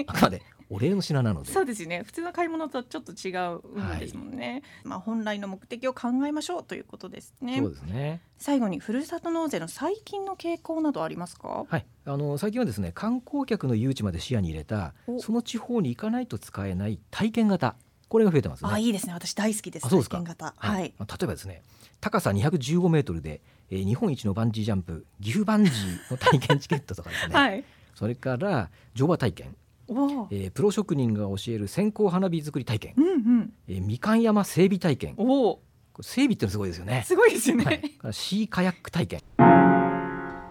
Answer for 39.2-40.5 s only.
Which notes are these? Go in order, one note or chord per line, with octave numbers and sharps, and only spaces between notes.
C#3 F3 F#3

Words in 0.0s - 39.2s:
あくまでお礼の品なので。そうですよね。普通の買い物とちょっと違うんですもんね、まあ本来の目的を考えましょうということですね。そうですね。最後にふるさと納税の最近の傾向などありますか？はい、あの最近はですね観光客の誘致まで視野に入れたお。その地方に行かないと使えない体験型。これが増えてますね。あいいですね。私大好きですあそうですか。体験型。はい、まあ例えばですね 高さ215メートルで、えー日本一のバンジージャンプ岐阜バンジーの体験チケットとかですね、 はい。それから乗馬体験、えープロ職人が教える線香花火作り体験。う、んうん。えーみかん山整備体験。こお整備ってのすごいですよね。すごいですよね、はい、シーカヤック体験。